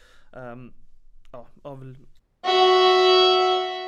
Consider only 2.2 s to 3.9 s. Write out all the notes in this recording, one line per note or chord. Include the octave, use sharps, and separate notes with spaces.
F#4 E5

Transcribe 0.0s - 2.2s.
Um, ja, av,